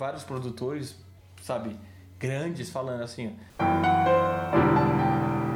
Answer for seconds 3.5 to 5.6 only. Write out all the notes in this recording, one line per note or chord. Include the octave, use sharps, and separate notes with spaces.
G1 F#2 E3 G5
F#5
C5
E1 E2 D3 G3 D5
A5
G5